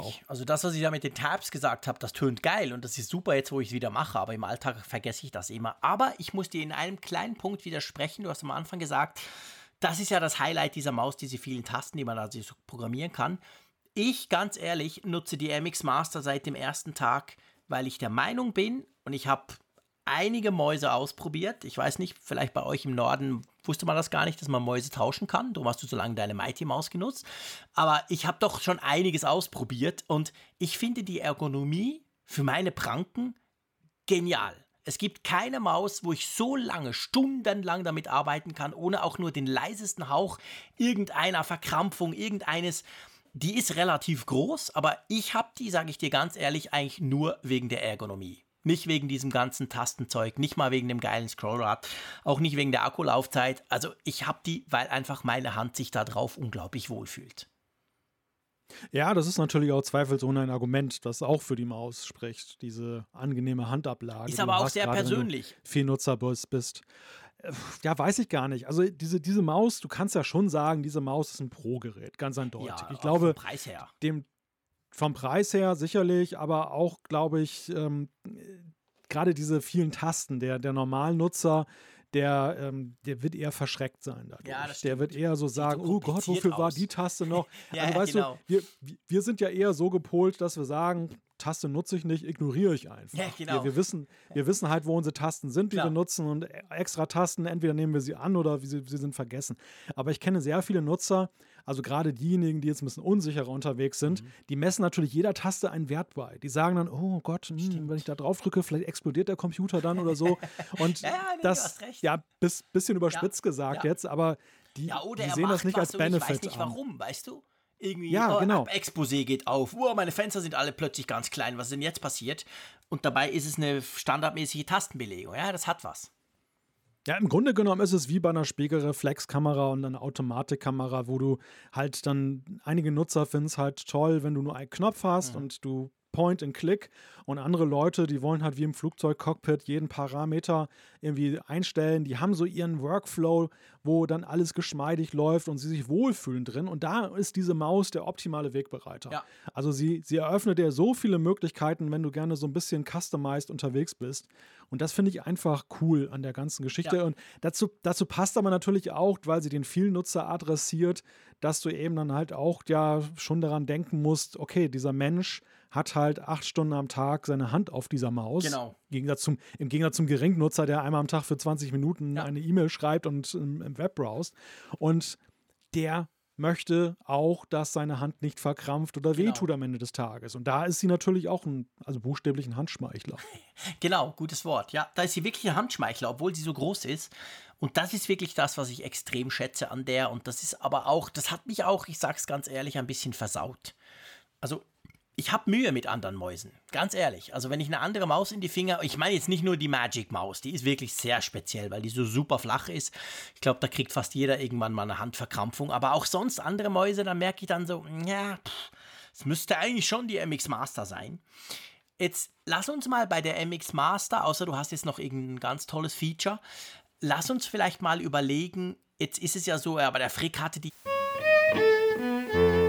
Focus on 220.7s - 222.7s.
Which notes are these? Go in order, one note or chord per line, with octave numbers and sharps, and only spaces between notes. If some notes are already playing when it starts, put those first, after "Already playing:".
C#5
D#5
A4
B3
F2 A4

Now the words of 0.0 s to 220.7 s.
Auch. Also das, was ich da mit den Tabs gesagt habe, das tönt geil und das ist super jetzt, wo ich es wieder mache, aber im Alltag vergesse ich das immer. Aber ich muss dir in einem kleinen Punkt widersprechen. Du hast am Anfang gesagt, das ist ja das Highlight dieser Maus, diese vielen Tasten, die man da so programmieren kann. Ich, ganz ehrlich, nutze die MX Master seit dem ersten Tag, weil ich der Meinung bin und ich habe einige Mäuse ausprobiert. Ich weiß nicht, vielleicht bei euch im Norden wusste man das gar nicht, dass man Mäuse tauschen kann. Du hast du so lange deine Mighty Maus genutzt. Aber ich habe doch schon einiges ausprobiert und ich finde die Ergonomie für meine Pranken genial. Es gibt keine Maus, wo ich so lange, stundenlang damit arbeiten kann, ohne auch nur den leisesten Hauch irgendeiner Verkrampfung, irgendeines die ist relativ groß, aber ich habe die, sage ich dir ganz ehrlich, eigentlich nur wegen der Ergonomie. Nicht wegen diesem ganzen Tastenzeug, nicht mal wegen dem geilen Scrollrad, auch nicht wegen der Akkulaufzeit. Also ich habe die, weil einfach meine Hand sich da drauf unglaublich wohlfühlt. Ja, das ist natürlich auch zweifelsohne ein Argument, das auch für die Maus spricht, diese angenehme Handablage. Ist aber auch sehr persönlich. Viel Nutzer bist. Ja, weiß ich gar nicht. Also diese, diese Maus, du kannst ja schon sagen, diese Maus ist ein Pro-Gerät, ganz eindeutig. Ja, ich glaube, vom Preis her. Dem, vom Preis her sicherlich, aber auch, glaube ich, ähm, gerade diese vielen Tasten, der, der Normalnutzer, der, ähm, der wird eher verschreckt sein dadurch. Ja, der wird eher so sagen, so oh Gott, wofür aus. war die Taste noch? ja, also weißt genau. du, wir, wir sind ja eher so gepolt, dass wir sagen, Taste nutze ich nicht, ignoriere ich einfach. Ja, genau. wir, wir, wissen, wir wissen halt, wo unsere Tasten sind, die Klar. wir nutzen und extra Tasten, entweder nehmen wir sie an oder sie, sie sind vergessen. Aber ich kenne sehr viele Nutzer, also gerade diejenigen, die jetzt ein bisschen unsicherer unterwegs sind, mhm. die messen natürlich jeder Taste einen Wert bei. Die sagen dann, oh Gott, mh, hm, wenn ich da drauf drücke, vielleicht explodiert der Computer dann oder so. Und ja, nee, das, ja, bis, bisschen überspitzt ja, gesagt jetzt, aber die, die sehen das nicht als Benefit. Ich weiß nicht warum, weißt du? Irgendwie, ja, oh, genau. Exposé geht auf, oh, meine Fenster sind alle plötzlich ganz klein, was ist denn jetzt passiert? Und dabei ist es eine standardmäßige Tastenbelegung, ja, das hat was. Ja, im Grunde genommen ist es wie bei einer Spiegelreflexkamera und einer Automatikkamera, wo du halt dann, einige Nutzer finden es halt toll, wenn du nur einen Knopf hast mhm. und du Point and Click und andere Leute, die wollen halt wie im Flugzeugcockpit jeden Parameter irgendwie einstellen. Die haben so ihren Workflow, wo dann alles geschmeidig läuft und sie sich wohlfühlen drin. Und da ist diese Maus der optimale Wegbereiter. Ja. Also sie, sie eröffnet dir so viele Möglichkeiten, wenn du gerne so ein bisschen customized unterwegs bist. Und das finde ich einfach cool an der ganzen Geschichte. Ja. Und dazu, dazu passt aber natürlich auch, weil sie den vielen Nutzer adressiert, dass du eben dann halt auch ja schon daran denken musst, okay, dieser Mensch hat halt acht Stunden am Tag seine Hand auf dieser Maus. Genau. Im Gegensatz zum, im Gegensatz zum Geringnutzer, der einmal am Tag für 20 Minuten ja. eine E-Mail schreibt und im, im Web browst. Und der möchte auch, dass seine Hand nicht verkrampft oder genau. wehtut am Ende des Tages. Und da ist sie natürlich auch ein, also buchstäblich ein Handschmeichler. Genau, gutes Wort. Ja, da ist sie wirklich ein Handschmeichler, obwohl sie so groß ist. Und das ist wirklich das, was ich extrem schätze an der. Und das ist aber auch, das hat mich auch, ich sag's ganz ehrlich, ein bisschen versaut. Also ich habe Mühe mit anderen Mäusen, ganz ehrlich. Also wenn ich eine andere Maus in die Finger, ich meine jetzt nicht nur die Magic Maus, die ist wirklich sehr speziell, weil die so super flach ist. Ich glaube, da kriegt fast jeder irgendwann mal eine Handverkrampfung. Aber auch sonst andere Mäuse, da merke ich dann so, ja, es müsste eigentlich schon die MX Master sein. Jetzt lass uns mal bei der MX Master, außer du hast jetzt noch irgendein ganz tolles Feature, lass uns vielleicht mal überlegen, jetzt ist es ja so, aber der Frick hatte die